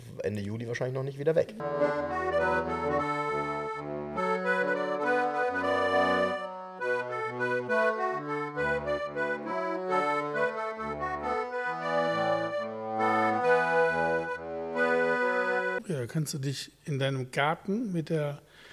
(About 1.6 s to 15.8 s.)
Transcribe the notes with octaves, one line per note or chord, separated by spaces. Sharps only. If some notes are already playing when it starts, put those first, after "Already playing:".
Already playing: E2 D3
D4
E2
F#4
D5
F#3 B4
A4
D3
F#4
A4
D2
D2
F#3 A4
B4
D3
B4
D5
A4
B3 B4
B4
F#2 B4
D5
B3
F#3
B2 B4
A4
B2
B4
A3 B4
F#4
D3
A4
D2 B4
D5
D2
B4
F#3 E4
D3 A4
A3 B4
A4
D2 A4
F#4
B3 A4
B4
E3
D5
A2
A2
B3 A4
E3 B4
E2
E2
B3 B4
F#3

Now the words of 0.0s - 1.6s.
Ende Juli wahrscheinlich noch nicht wieder weg.